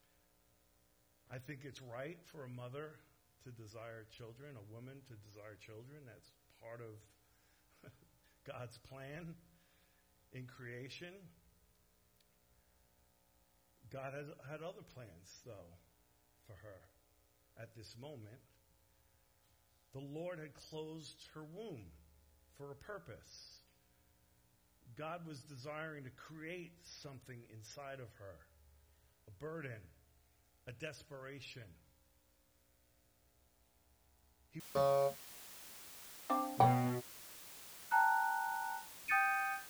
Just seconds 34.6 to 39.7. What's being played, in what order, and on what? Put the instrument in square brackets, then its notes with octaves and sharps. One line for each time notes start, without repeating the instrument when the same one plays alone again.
[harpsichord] C#3
[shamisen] C4 D4 F5
[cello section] B2 [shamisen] C#5 F#5 G5
[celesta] G5 A5 A#5 F#6
G5 D#6 G6 A6 C#7 D#7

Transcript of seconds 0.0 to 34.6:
I think it's right for a mother to desire children, a woman to desire children. That's part of God's plan in creation. God has had other plans, though, for her at this moment. The Lord had closed her womb for a purpose. God was desiring to create something inside of her a burden, a desperation. He